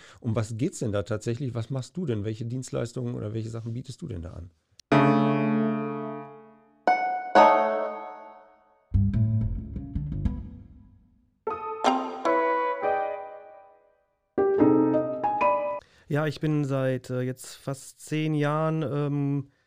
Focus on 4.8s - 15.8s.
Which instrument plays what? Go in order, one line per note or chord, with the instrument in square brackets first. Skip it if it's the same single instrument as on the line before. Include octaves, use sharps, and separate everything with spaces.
[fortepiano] C#3 [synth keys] A3 [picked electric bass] D4
[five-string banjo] F#5
A3 D#4 C#5 F#5
[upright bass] G2
A2
F1
C#2
C#3
D3
G1
B3
[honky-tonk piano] A4 D#6
[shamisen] F3 C4 A#5
[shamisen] E4 [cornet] B4 [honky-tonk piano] C#5
[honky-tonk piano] G#4 D5 D#5 [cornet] G5
[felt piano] G4
C3 D#4 G#4 A4
D#5
G#5
D5 B5 D#7